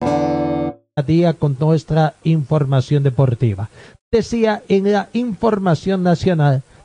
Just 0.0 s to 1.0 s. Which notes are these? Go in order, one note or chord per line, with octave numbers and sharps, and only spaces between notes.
E2 D3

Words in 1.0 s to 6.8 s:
a día con nuestra información deportiva. Decía en la información nacional,